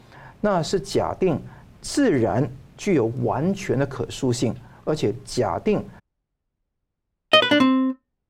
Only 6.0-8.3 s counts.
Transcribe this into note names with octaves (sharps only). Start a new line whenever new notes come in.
D#5
B4
D4
C4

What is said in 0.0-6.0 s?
那是假定自然具有完全的可塑性，而且假定